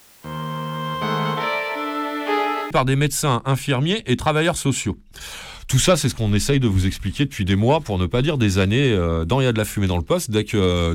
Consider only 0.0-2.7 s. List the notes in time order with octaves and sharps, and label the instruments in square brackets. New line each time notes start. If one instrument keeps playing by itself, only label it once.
[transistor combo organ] D#2 [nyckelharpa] C5
[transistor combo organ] D#3 G#3 A3 [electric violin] F#5
[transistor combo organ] A4 E5 [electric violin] A#4 D5
[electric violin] D4
[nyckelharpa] G#4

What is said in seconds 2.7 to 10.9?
par des médecins, infirmiers et travailleurs sociaux. Tout ça, c'est ce qu'on essaye de vous expliquer depuis des mois, pour ne pas dire des années, euh, dans Il y a de la fumée dans le poste, dès que,